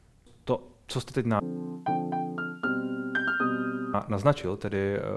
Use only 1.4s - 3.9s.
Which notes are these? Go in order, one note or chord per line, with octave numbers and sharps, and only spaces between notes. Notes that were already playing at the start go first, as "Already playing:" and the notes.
Already playing: D3 F3 C4
D3 F3 C4 G5
G5
F6
B2 G3 C4 F6
G6
F6
B2 G3 C4 D#6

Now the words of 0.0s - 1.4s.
To, co jste teď